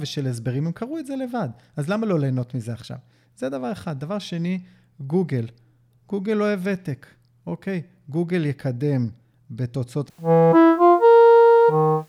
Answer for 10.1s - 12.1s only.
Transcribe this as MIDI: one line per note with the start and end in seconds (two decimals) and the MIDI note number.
10.21 10.50 52
10.53 10.72 64
10.78 10.94 65
11.01 11.68 70
11.71 11.97 51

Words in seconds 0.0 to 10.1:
ושל הסברים. הם קראו את זה לבד. אז למה לא ליהנות מזה עכשיו? זה דבר אחד. דבר שני, גוגל. גוגל אוהב ותק. אוקיי, גוגל יקדם בתוצאות